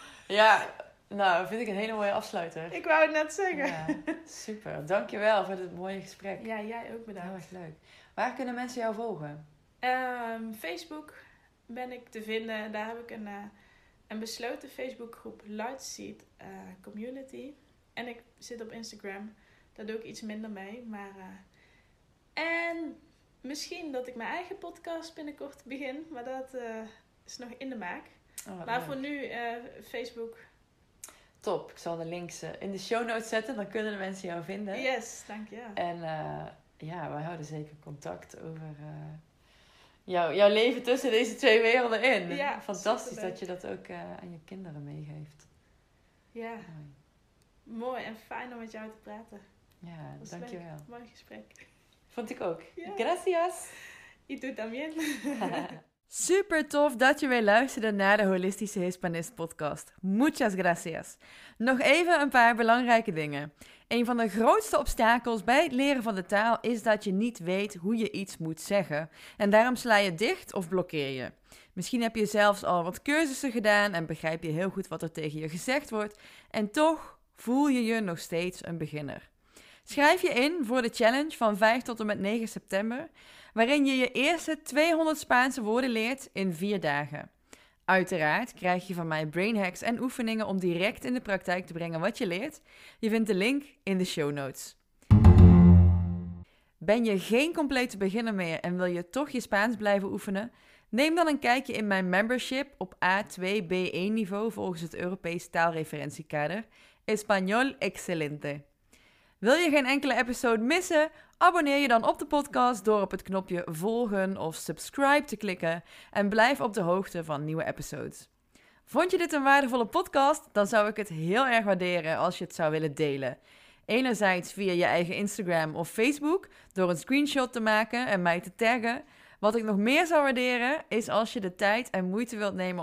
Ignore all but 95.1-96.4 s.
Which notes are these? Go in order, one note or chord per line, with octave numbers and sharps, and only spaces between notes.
G#2
F2
F2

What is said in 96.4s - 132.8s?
Ben je geen complete beginner meer en wil je toch je Spaans blijven oefenen? Neem dan een kijkje in mijn membership op A2-B1 niveau volgens het Europees taalreferentiekader. Español excelente. Wil je geen enkele episode missen? Abonneer je dan op de podcast door op het knopje volgen of subscribe te klikken en blijf op de hoogte van nieuwe episodes. Vond je dit een waardevolle podcast? Dan zou ik het heel erg waarderen als je het zou willen delen. Enerzijds via je eigen Instagram of Facebook door een screenshot te maken en mij te taggen. Wat ik nog meer zou waarderen is als je de tijd en moeite wilt nemen